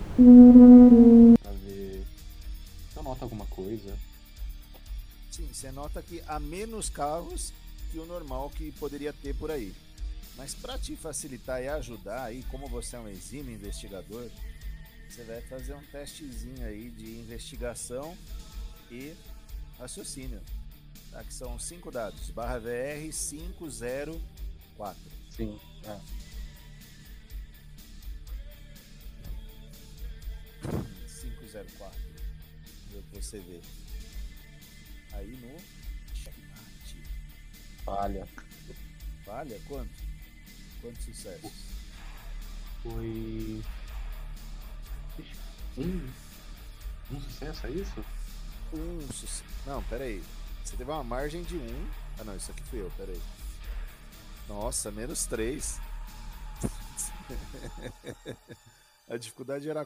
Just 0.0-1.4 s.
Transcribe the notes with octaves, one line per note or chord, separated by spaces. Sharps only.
B3
B3
A#3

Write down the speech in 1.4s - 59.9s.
para ver se eu noto alguma coisa. Sim, você nota que há menos carros que o normal que poderia ter por aí. Mas para te facilitar e ajudar aí, como você é um exímio investigador, você vai fazer um testezinho aí de investigação e raciocínio. Tá? Que são cinco dados. Barra VR 504. Sim, é. 504. Você vê. Aí no checkmate. Falha. Falha? Quanto? Quantos sucessos? Foi. Um. Um sucesso, é isso? Um sucesso. Não, peraí. Você teve uma margem de um. Ah não, isso aqui fui eu, peraí. Nossa, menos três. A dificuldade era